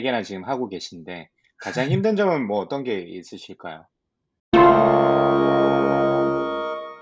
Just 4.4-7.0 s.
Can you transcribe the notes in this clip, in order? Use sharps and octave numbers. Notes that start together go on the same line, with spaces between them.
C#2 A3 F4 A#4 D#5 C6 C#6